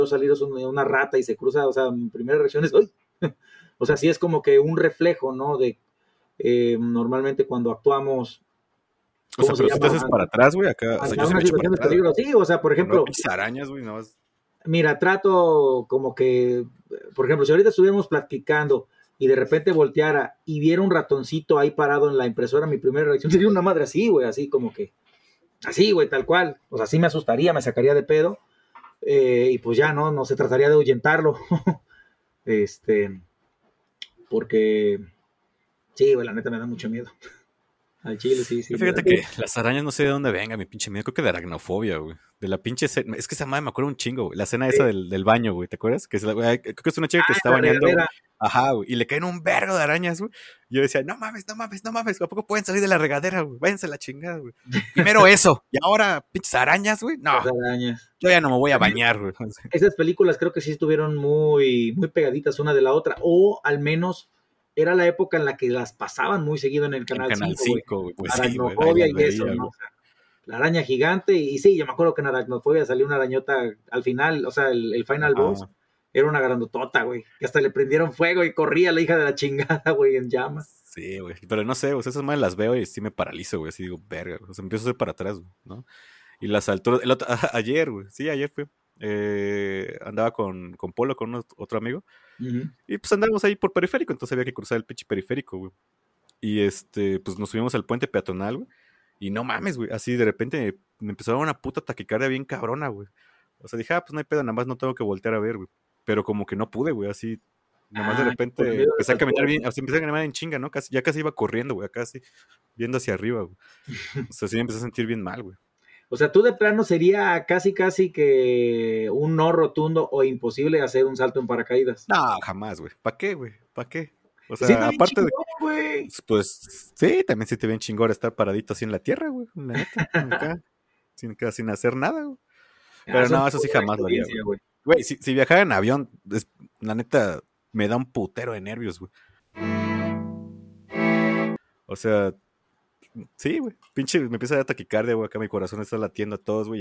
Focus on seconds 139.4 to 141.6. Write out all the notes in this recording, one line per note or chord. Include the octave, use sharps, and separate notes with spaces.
G2 E3 A3 E4
E3 A3 E4 G4 C#5